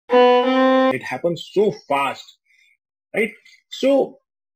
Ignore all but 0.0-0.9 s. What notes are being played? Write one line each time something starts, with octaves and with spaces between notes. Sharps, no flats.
B3
C4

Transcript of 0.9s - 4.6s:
It happens so fast, right? So